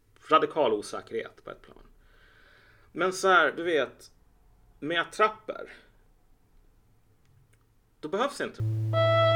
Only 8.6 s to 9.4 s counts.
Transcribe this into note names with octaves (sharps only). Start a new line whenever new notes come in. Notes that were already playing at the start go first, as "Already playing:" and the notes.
Already playing: A2
E5